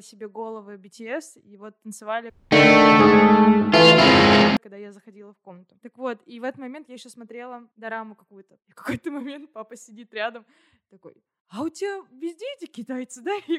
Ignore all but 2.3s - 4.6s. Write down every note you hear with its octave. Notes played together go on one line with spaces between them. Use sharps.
D3 D#3 A3
G#2 G#4
E3 A3 F4
G#3 C4 E4 F4